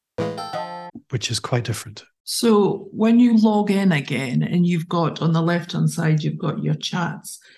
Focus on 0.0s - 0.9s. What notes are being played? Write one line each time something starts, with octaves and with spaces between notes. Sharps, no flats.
A2 E3 G#3 B4 F5
A4 F5 G5
F3 D#5 F#5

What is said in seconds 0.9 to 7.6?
which is quite different. So when you log in again and you've got on the left hand side, you've got your chats,